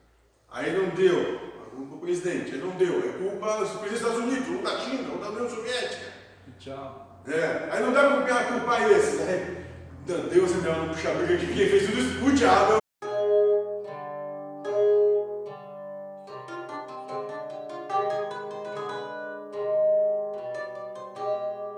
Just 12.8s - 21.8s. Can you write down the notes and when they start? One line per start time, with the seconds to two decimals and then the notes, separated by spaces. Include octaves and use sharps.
13.02 B2 G#3 G#4
13.84 D3 G3
14.65 B2 G#3 G#4
15.46 D3 G3
16.27 C3 D#3 G3 G4
16.48 F4
16.69 D4
16.88 C4
17.08 D3 G#3 C4
17.29 D4
17.50 G4
17.69 F4
17.90 C3 D#3 G#3 G4
18.10 G#4
18.31 B4
18.51 C5
18.65 B4
18.72 D3 G#3 G#4
18.89 B4
19.53 C3 D#3 G#3
20.34 B2 G3
20.54 D5
20.75 D5
20.95 C5
21.15 B2 G#3 G4